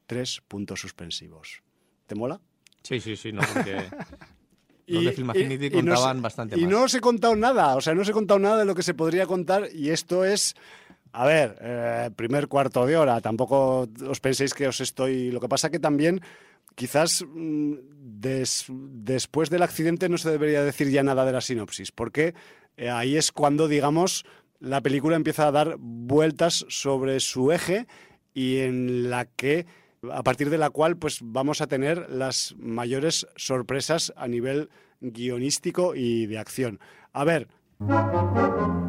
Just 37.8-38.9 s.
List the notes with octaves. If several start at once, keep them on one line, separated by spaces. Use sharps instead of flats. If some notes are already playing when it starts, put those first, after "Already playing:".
Already playing: G#2
C#4 E4
G2 F3
A#3 C#4 G4
F2 G#3